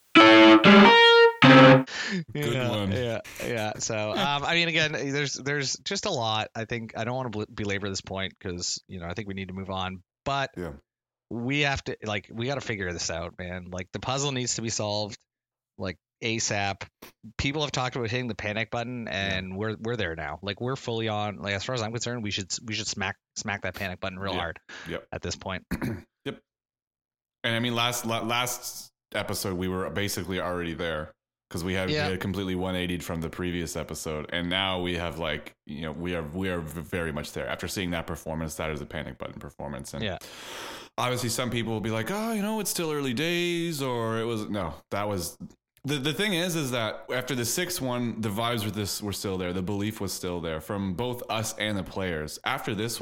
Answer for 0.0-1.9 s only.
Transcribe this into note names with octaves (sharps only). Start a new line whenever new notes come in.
E4 C#5
G3 G#3
A#4
C#3 C4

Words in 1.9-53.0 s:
Good yeah, one. Yeah, yeah. So, um, I mean, again, there's there's just a lot. I think I don't want to belabor this point because you know I think we need to move on. But Yeah. we have to like we got to figure this out, man. Like the puzzle needs to be solved, like ASAP. People have talked about hitting the panic button, and we're we're there now. Like we're fully on. Like as far as I'm concerned, we should we should smack smack that panic button real Yeah. hard. Yep. At this point. Yep. And I mean, last last episode, we were basically already there because we had, Yeah. we had completely 180 from the previous episode, and now we have like you know we are we are very much there after seeing that performance. That is a panic button performance, and Yeah. obviously some people will be like, oh, you know, it's still early days, or it was no, that was. The, the thing is is that after the sixth one the vibes with this were still there the belief was still there from both us and the players after this